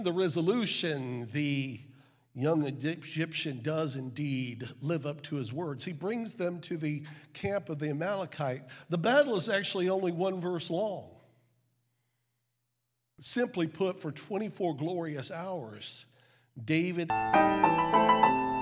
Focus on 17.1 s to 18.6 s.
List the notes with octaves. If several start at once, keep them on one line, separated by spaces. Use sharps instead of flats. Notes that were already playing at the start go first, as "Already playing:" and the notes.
Already playing: A2 A5
G3 D#4 G4 D#5 G5
E3 A5
B5
A3 E4 A4 C5 B5
B5
C3 A5